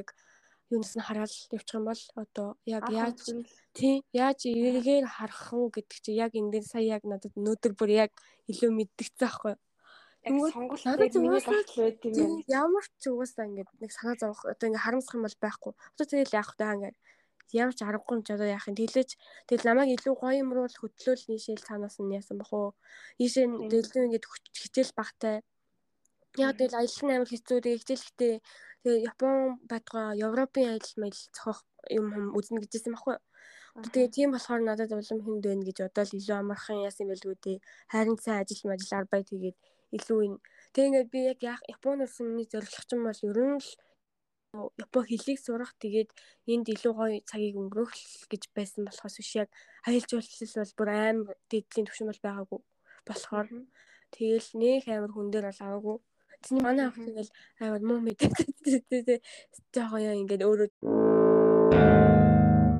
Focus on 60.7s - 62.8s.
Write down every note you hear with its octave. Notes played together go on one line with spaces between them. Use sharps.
A1
D#2 G#2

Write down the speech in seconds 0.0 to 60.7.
яг юунаас нь хараад явчих юм бол одоо яг яаж тий яаж эргээр харах уу гэдэг чи яг эндээ сая яг надад өнөөдөр бүр яг илүү мэддэгцсэн аахгүй яг сонголт байт юм. Ямар ч угаасаа ингээд нэг санаа зовох одоо ингээд харамсах юм бол байхгүй. Одоо тэгэл яах вэ ингээд ямар ч аргагүй юм ч одоо яах юм. Тэлэж тэгэл намайг илүү гоё юм руу хөтлөөл нийшээл цаанаас нь яасан бах уу? Ийшээ дэлгэн ингээд хичээл багтай. Яа тэгэл аялал нь амар хэцүү. Тэгээ хичээлхтэй тэгээ Япон байтугай Европын аялал майл зохиох юм үзнэ гэжсэн баггүй Тэгээ тийм болохоор надад улам хүнд байна гэж бодоод илүү амархан яасан байлгүй дээ. Харин сайн ажил мажил арбай тэгээд илүү энэ. Тэг ингээд би яг Японд ирсэн миний зорилго нь бол ер нь л Япон хэлийг сурах тэгээд энд илүү гоё цагийг өнгөрөх гэж байсан болохоос биш яг аялал жуулчлал бол бүр амар дэдлийн төвшин бол байгаагүй болохоор тэгэл нэг амар хүн дээр бол аваагүй Тэний манай ах ингээл аймаар муу мэдээ. Жохоо яа ингээд өөрөө